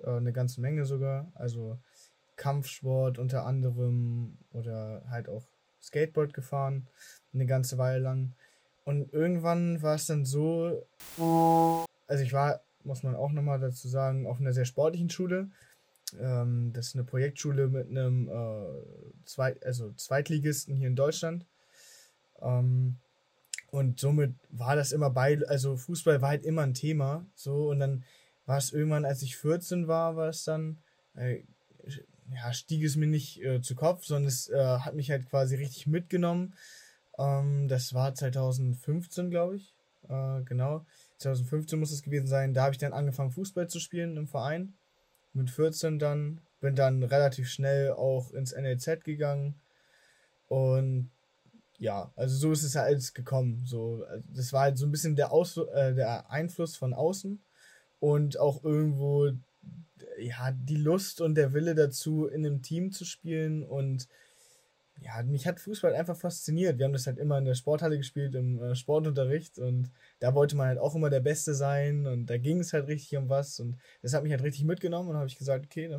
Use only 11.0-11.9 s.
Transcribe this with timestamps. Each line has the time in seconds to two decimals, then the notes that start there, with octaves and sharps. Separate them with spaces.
11.19 E3